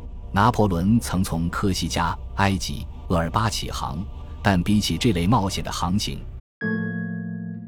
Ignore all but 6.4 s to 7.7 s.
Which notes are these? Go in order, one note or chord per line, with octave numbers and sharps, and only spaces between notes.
A2 F3 A3 A#3 G#6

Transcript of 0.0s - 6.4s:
拿破仑曾从科西嘉、埃及、厄尔巴起航，但比起这类冒险的航行，